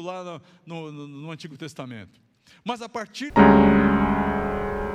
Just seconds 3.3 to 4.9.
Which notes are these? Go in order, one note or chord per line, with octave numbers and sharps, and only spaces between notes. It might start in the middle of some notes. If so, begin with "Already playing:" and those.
D2 G3 G#3 C#4 A#5